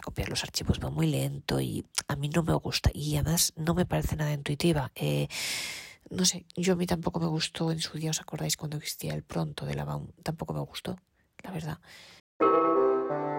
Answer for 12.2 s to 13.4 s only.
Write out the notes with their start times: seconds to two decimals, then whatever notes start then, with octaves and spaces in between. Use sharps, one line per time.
12.40 C3 E4 G4 A#4
12.52 E3
12.63 E3
12.75 C3
13.10 D3